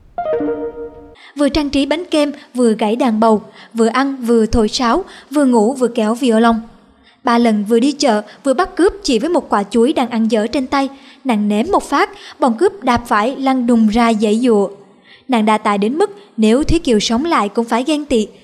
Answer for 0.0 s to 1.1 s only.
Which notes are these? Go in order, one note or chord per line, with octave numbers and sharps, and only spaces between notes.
F5
D#5
A#4
D4
A#4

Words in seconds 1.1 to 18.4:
Vừa trang trí bánh kem, vừa gãy đàn bầu, vừa ăn, vừa thổi sáo, vừa ngủ vừa kéo violon. Ba lần vừa đi chợ vừa bắt cướp chỉ với một quả chuối đang ăn dở trên tay, nàng ném một phát, bọn cướp đạp phải lăn đùng ra dãy dụa. Nàng đa tài đến mức nếu Thúy Kiều sống lại cũng phải ghen tị,